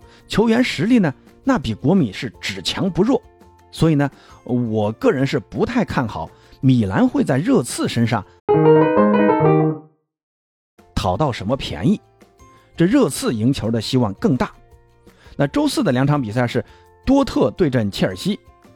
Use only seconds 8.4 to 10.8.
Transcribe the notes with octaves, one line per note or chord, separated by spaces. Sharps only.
G#4
D#3
A#4
D#4
B4
G#3 C5
B4
D#4
A4
D#3
G4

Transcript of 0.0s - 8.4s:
球员实力呢那比国米是只强不弱。所以呢，我个人是不太看好米兰会在热刺身上